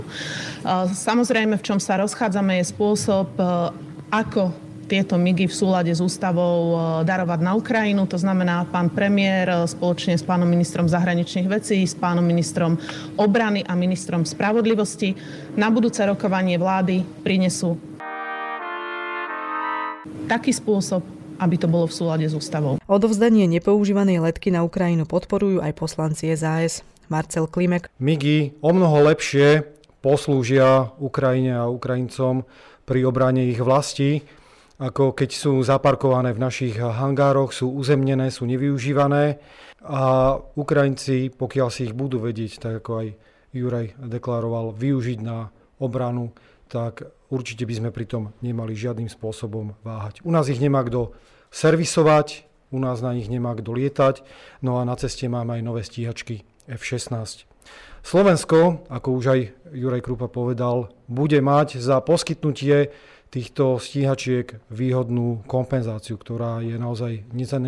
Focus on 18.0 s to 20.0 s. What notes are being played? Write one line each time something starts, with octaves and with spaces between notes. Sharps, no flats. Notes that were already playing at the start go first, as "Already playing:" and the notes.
Already playing: G3 A#3 D#4 G4
G5
A3 D4 F4
A3 C4 D#4
B5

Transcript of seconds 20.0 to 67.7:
taký spôsob, aby to bolo v súlade s ústavou. Odovzdanie nepoužívanej letky na Ukrajinu podporujú aj poslanci SAS. Marcel Klimek. MIGI o mnoho lepšie poslúžia Ukrajine a Ukrajincom pri obrane ich vlasti, ako keď sú zaparkované v našich hangároch, sú uzemnené, sú nevyužívané a Ukrajinci, pokiaľ si ich budú vedieť, tak ako aj Juraj deklaroval, využiť na obranu, tak určite by sme pri tom nemali žiadnym spôsobom váhať. U nás ich nemá kto servisovať, u nás na nich nemá kto lietať, no a na ceste máme aj nové stíhačky F-16. Slovensko, ako už aj Juraj Krupa povedal, bude mať za poskytnutie týchto stíhačiek výhodnú kompenzáciu, ktorá je naozaj